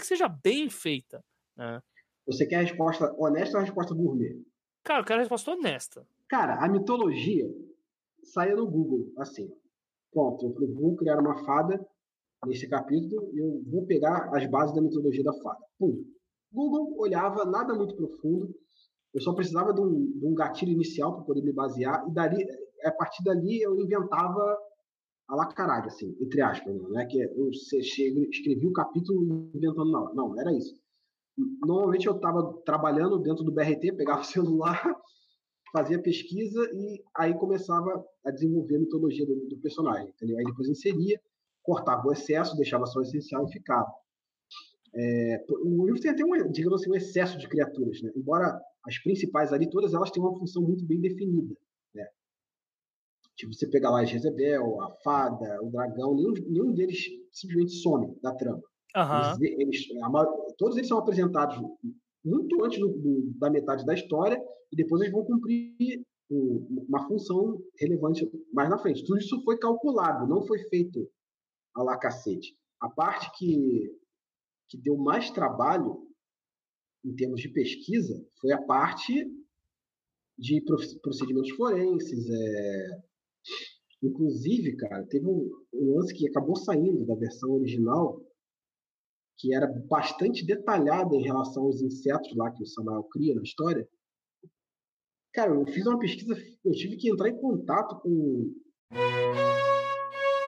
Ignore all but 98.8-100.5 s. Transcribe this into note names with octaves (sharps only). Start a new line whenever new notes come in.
B2 B4
C#5
C#5